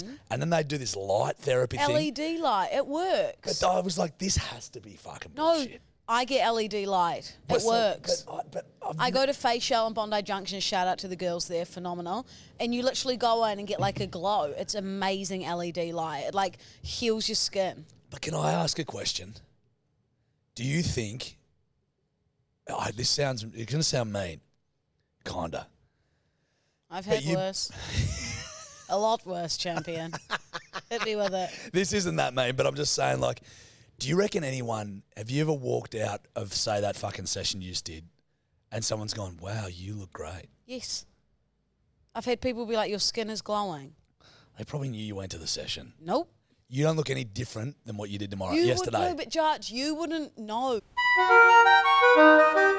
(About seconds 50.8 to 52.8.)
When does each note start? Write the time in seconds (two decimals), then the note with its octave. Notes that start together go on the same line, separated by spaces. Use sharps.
50.98 B5
51.17 F#4
51.29 A#4
51.49 A#5
51.65 G5
51.84 C#6
52.02 B4
52.16 D#4
52.38 D#5
52.56 G4